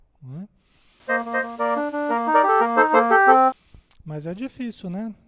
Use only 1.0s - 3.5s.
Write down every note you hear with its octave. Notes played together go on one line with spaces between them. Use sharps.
A#3 C5 D#5
A#3
C5 D#5
A#3
A#3 A#4 D5
D4
D4
A#3 A#4
D#4
A#4 D5
G4 A4
A#3 A#4
D#4 A4 C5
A#3 A4 C5
G4 A4
C4 A4